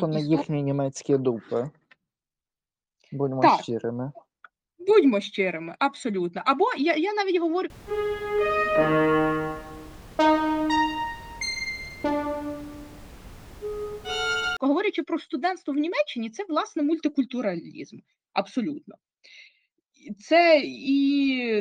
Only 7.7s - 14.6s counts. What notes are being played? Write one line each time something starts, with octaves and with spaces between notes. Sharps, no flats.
G#4
D#5
D#3
D#4
A#5
C7
D4
G#4
A4 F#5 F6